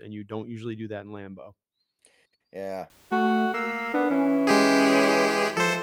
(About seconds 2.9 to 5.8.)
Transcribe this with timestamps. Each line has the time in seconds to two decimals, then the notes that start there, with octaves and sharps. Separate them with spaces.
3.12 A3 F#4
3.54 A#3 E6
3.94 B3 D4
4.10 E3 C#4
4.47 G#3 G4 G#4
5.57 F3 A4 C5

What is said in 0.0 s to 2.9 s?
And you don't usually do that in Lambeau. Yeah.